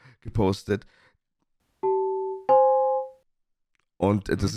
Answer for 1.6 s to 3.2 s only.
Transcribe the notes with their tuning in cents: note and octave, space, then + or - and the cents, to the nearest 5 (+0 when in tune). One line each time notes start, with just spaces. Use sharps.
G4 -40 A5 +0
C5 +0 G#5 +0 C6 +0